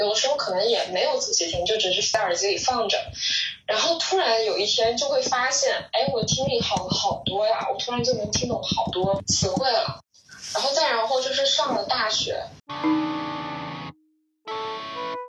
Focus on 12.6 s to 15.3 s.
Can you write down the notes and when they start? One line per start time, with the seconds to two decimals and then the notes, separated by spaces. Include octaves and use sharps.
12.70 E2 C#3 D4
12.84 D#4
14.48 C#4 E4 A4
14.96 B4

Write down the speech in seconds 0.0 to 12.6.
有的时候可能也没有仔细听，就只是在耳机里放着。然后突然有一天就会发现，哎，我的听力好了好多呀！我突然就能听懂好多词汇了。然后再然后就是上了大学，